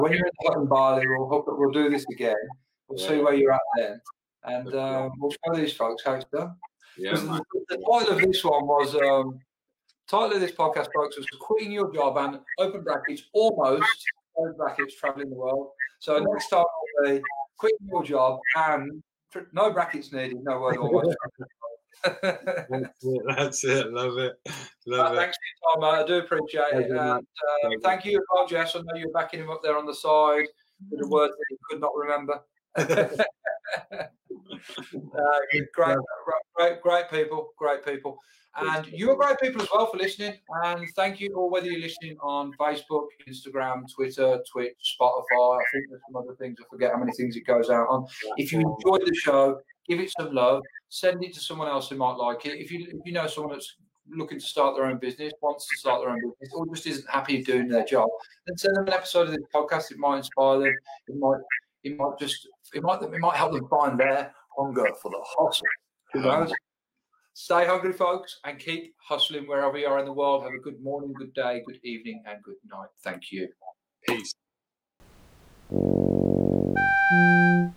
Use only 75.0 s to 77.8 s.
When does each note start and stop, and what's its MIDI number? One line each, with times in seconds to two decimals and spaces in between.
75.72 76.91 30
76.76 77.64 79
77.11 77.64 53